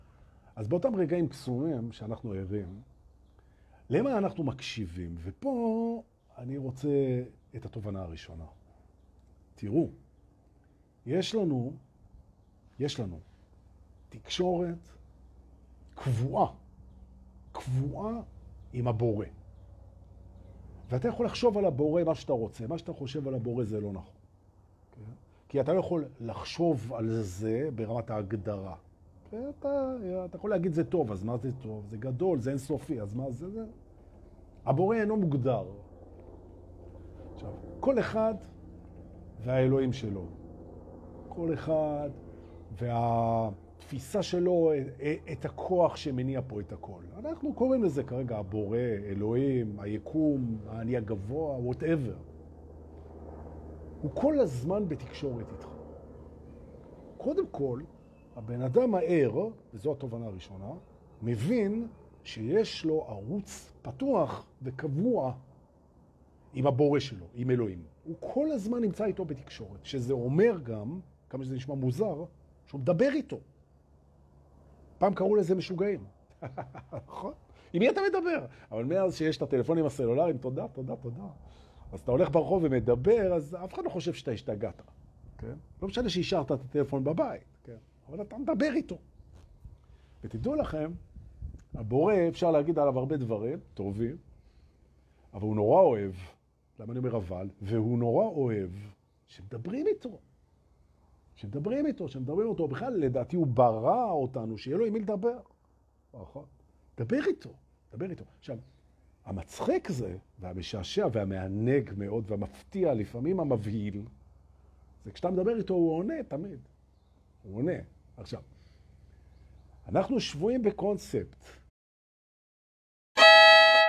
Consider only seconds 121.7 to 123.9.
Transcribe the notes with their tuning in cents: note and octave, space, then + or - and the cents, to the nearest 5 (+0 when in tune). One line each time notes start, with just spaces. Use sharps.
E5 -30 G#5 +15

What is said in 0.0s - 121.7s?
אז באותם רגעים קסומים שאנחנו ערים, למה אנחנו מקשיבים? ופה אני רוצה את התובנה הראשונה. תראו, יש לנו, יש לנו תקשורת קבועה, קבועה עם הבורא. ואתה יכול לחשוב על הבורא מה שאתה רוצה, מה שאתה חושב על הבורא זה לא נכון. כן? כי אתה לא יכול לחשוב על זה ברמת ההגדרה. אתה, אתה יכול להגיד זה טוב, אז מה זה טוב? זה גדול, זה אינסופי, אז מה זה? זה? הבורא אינו מוגדר. עכשיו, כל אחד והאלוהים שלו. כל אחד והתפיסה שלו, את הכוח שמניע פה את הכל. אנחנו קוראים לזה כרגע הבורא, אלוהים, היקום, האני הגבוה, whatever. הוא כל הזמן בתקשורת איתך. קודם כל, הבן אדם הער, וזו התובנה הראשונה, מבין שיש לו ערוץ פתוח וקבוע עם הבורא שלו, עם אלוהים. הוא כל הזמן נמצא איתו בתקשורת, שזה אומר גם, כמה שזה נשמע מוזר, שהוא מדבר איתו. פעם קראו לזה משוגעים. נכון? עם מי אתה מדבר? אבל מאז שיש את הטלפונים הסלולריים, תודה, תודה, תודה. אז אתה הולך ברחוב ומדבר, אז אף אחד לא חושב שאתה השתגעת. כן? לא משנה שהשארת את הטלפון בבית, כן? אבל אתה מדבר איתו. ותדעו לכם, הבורא, אפשר להגיד עליו הרבה דברים טובים, אבל הוא נורא אוהב למה אני אומר אבל? והוא נורא אוהב שמדברים איתו. שמדברים איתו, שמדברים איתו. בכלל, לדעתי, הוא ברא אותנו, שיהיה לו עם מי לדבר. נכון. דבר איתו, דבר איתו. עכשיו, המצחיק זה, והמשעשע והמענג מאוד, והמפתיע, לפעמים המבהיל, זה כשאתה מדבר איתו, הוא עונה תמיד. הוא עונה. עכשיו, אנחנו שבויים בקונספט